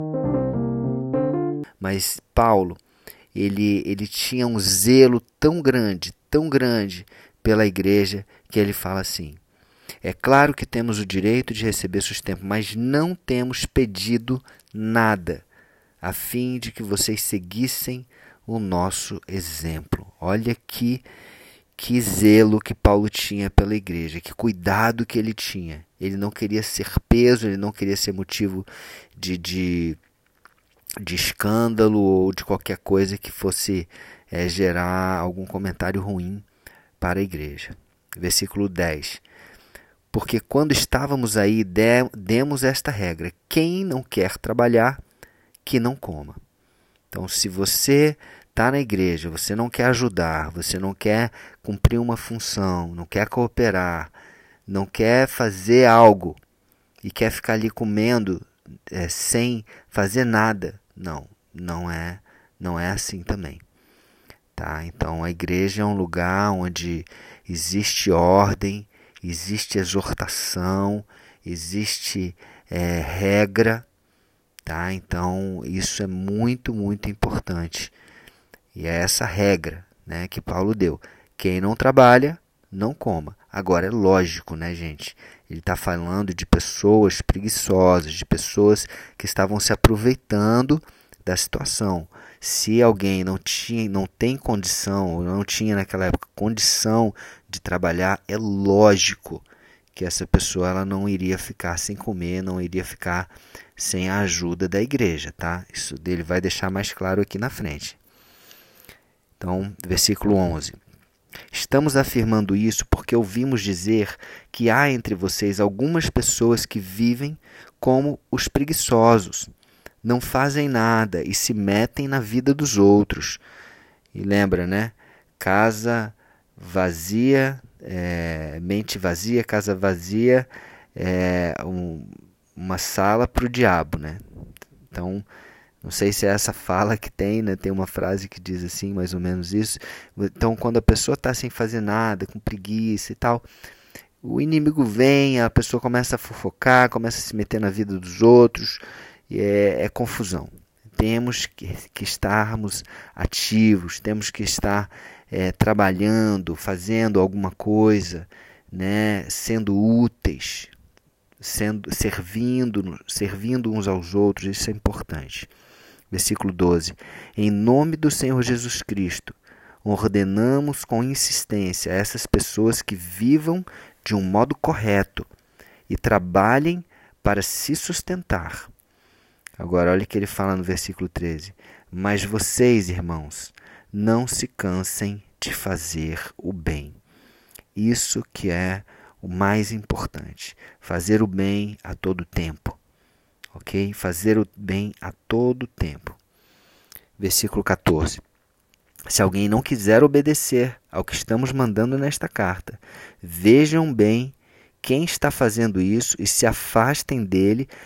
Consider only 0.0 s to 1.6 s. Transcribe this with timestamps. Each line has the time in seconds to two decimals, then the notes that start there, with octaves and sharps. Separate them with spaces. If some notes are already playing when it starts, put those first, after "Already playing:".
Already playing: D#3
0.14 C4
0.23 C2 D4
0.34 C4
0.53 C2 A#3
0.84 C3
1.13 D3 C4
1.33 F4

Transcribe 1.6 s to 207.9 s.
Mas Paulo, ele, ele tinha um zelo tão grande, tão grande pela igreja que ele fala assim: é claro que temos o direito de receber sustento, mas não temos pedido nada, a fim de que vocês seguissem o nosso exemplo. Olha que que zelo que Paulo tinha pela igreja, que cuidado que ele tinha. Ele não queria ser peso, ele não queria ser motivo de, de, de escândalo ou de qualquer coisa que fosse é, gerar algum comentário ruim para a igreja. Versículo 10 porque quando estávamos aí demos esta regra: quem não quer trabalhar, que não coma. Então, se você está na igreja, você não quer ajudar, você não quer cumprir uma função, não quer cooperar, não quer fazer algo e quer ficar ali comendo é, sem fazer nada, não, não é, não é assim também. Tá? Então, a igreja é um lugar onde existe ordem, existe exortação, existe é, regra, tá? Então isso é muito, muito importante. E é essa regra né, que Paulo deu. Quem não trabalha, não coma. Agora é lógico, né, gente? Ele está falando de pessoas preguiçosas, de pessoas que estavam se aproveitando da situação. Se alguém não tinha, não tem condição, ou não tinha naquela época condição de trabalhar, é lógico que essa pessoa ela não iria ficar sem comer, não iria ficar sem a ajuda da igreja, tá? Isso dele vai deixar mais claro aqui na frente. Então, versículo 11. Estamos afirmando isso porque ouvimos dizer que há entre vocês algumas pessoas que vivem como os preguiçosos, não fazem nada e se metem na vida dos outros. E lembra, né? Casa vazia, é, mente vazia, casa vazia, é um, uma sala para o diabo, né? Então, não sei se é essa fala que tem, né? Tem uma frase que diz assim, mais ou menos isso. Então, quando a pessoa está sem fazer nada, com preguiça e tal, o inimigo vem, a pessoa começa a fofocar, começa a se meter na vida dos outros, é, é confusão. Temos que, que, estarmos ativos, temos que estar é, trabalhando, fazendo alguma coisa, né? sendo úteis, sendo servindo, servindo uns aos outros, isso é importante. Versículo 12. Em nome do Senhor Jesus Cristo, ordenamos com insistência a essas pessoas que vivam de um modo correto e trabalhem para se sustentar. Agora, olha o que ele fala no versículo 13. Mas vocês, irmãos, não se cansem de fazer o bem. Isso que é o mais importante. Fazer o bem a todo tempo ok? Fazer o bem a todo tempo. Versículo 14. Se alguém não quiser obedecer ao que estamos mandando nesta carta, vejam bem quem está fazendo isso e se afastem dele